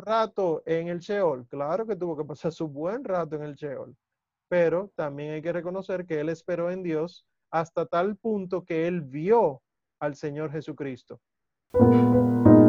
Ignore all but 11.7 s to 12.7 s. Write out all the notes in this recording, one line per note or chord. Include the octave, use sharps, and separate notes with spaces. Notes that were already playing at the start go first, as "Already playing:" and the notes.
B4
A#2 G#3 B3 A#4
B4
A#2 G#3 B3 D#4